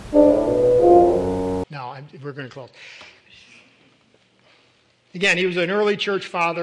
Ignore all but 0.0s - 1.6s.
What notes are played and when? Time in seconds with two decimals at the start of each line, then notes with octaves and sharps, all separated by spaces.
0.14 G#2 D4
0.25 G#2
0.29 A2
0.46 B2
0.63 B2
0.79 G#2 F4
0.90 F#2
0.99 F2
1.09 F#2